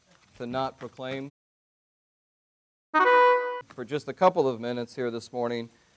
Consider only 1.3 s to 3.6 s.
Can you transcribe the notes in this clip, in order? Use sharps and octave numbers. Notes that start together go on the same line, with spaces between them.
D#4
F#4
B4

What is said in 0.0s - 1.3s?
to not proclaim.